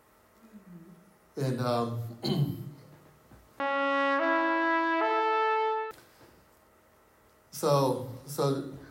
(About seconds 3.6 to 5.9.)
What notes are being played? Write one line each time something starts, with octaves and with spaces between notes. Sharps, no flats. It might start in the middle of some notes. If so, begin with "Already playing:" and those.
Already playing: C#4
E4
A4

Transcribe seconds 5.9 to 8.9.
so, so,